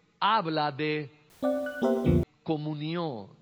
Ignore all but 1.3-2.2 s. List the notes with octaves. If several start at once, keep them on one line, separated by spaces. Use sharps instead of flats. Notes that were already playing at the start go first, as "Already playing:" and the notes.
C4 D5 F#5
F#6
A#3 B3 G4 A#4 C5 E5
C2 F2 D3 F3 A#3 B3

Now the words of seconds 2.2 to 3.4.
comunión.